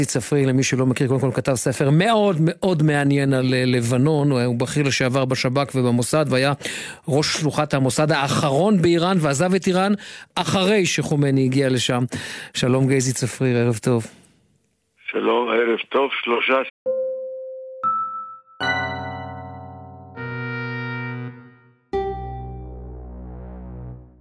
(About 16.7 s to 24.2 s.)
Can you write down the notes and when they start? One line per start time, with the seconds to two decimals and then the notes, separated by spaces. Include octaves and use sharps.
16.86 C5
17.83 E6
18.61 F#2 C3 G3 F#6 B6
20.17 B2 A#4
21.93 B1 G4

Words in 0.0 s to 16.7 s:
צפריר, למי שלא מכיר, קודם כל כתב ספר מאוד מאוד מעניין על אה, לבנון, הוא בכיר לשעבר בשב"כ ובמוסד, והיה ראש שלוחת המוסד האחרון באיראן, ועזב את איראן אחרי שחומני הגיע לשם. שלום גייזי צפריר, ערב טוב. שלום, ערב טוב, שלושה